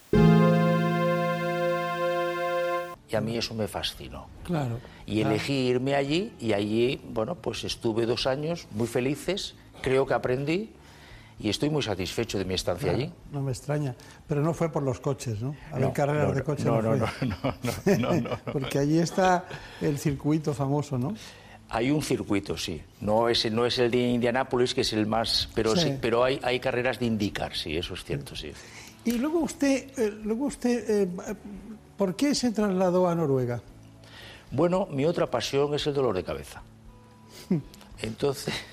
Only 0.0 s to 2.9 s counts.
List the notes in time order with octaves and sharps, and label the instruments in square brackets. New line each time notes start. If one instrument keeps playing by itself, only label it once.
[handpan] E3 A3 G#4 [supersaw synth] F4 C5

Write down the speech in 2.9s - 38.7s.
Y a mí eso me fascinó. Claro. Y elegí irme allí y allí, bueno, pues estuve dos años muy felices, creo que aprendí y estoy muy satisfecho de mi estancia allí. No me extraña, pero no fue por los coches, ¿no? A ver carreras de coches no, no, no, no, no, Porque allí está el circuito famoso, ¿no? Hay un circuito, sí. No es, no es el de Indianápolis, que es el más. Pero sí, pero hay, hay carreras de indicar, sí, eso es cierto, sí. Y luego usted, eh, luego usted eh, ¿por qué se trasladó a Noruega? Bueno, mi otra pasión es el dolor de cabeza. Entonces,